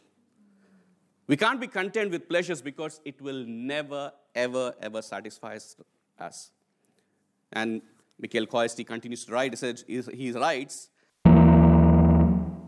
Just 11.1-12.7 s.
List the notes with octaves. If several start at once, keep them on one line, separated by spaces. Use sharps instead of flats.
D#2 E3 F#3 A#3